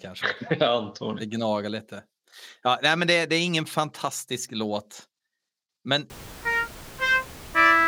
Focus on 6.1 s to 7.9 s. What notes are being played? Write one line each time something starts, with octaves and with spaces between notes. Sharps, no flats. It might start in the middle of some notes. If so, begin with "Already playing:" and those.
A#4
C5
E4 D5